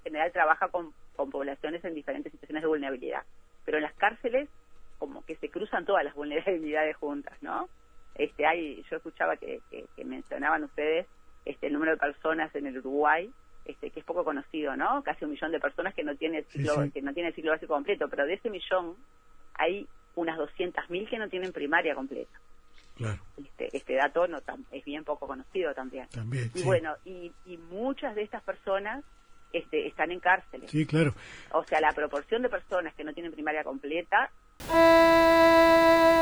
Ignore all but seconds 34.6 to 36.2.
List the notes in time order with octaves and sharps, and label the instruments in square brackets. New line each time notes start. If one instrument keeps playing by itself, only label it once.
[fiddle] E4